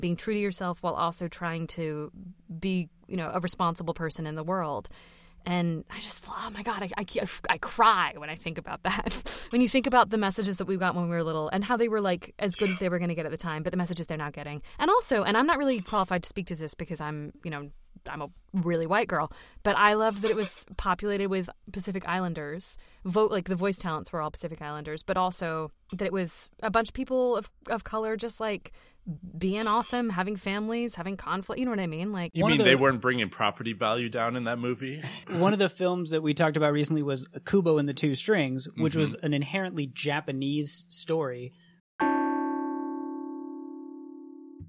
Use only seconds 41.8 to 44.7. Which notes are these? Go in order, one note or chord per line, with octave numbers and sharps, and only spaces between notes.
C#4 D#4 F4 A5 C#6 G6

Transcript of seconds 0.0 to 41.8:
being true to yourself while also trying to be, you know, a responsible person in the world. And I just, oh my God, I, I, I cry when I think about that. when you think about the messages that we got when we were little and how they were like as good as they were going to get at the time, but the messages they're now getting. And also, and I'm not really qualified to speak to this because I'm, you know, I'm a really white girl, but I loved that it was populated with Pacific Islanders. Vote like the voice talents were all Pacific Islanders, but also that it was a bunch of people of of color just like being awesome, having families, having conflict. You know what I mean? Like You mean the- they weren't bringing property value down in that movie? One of the films that we talked about recently was Kubo and the Two Strings, which was Mm-hmm. an inherently Japanese story